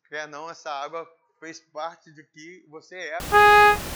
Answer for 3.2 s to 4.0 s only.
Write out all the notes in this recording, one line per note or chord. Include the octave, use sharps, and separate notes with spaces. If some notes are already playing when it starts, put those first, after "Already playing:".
G#4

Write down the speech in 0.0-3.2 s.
quer não, essa água fez parte de que você é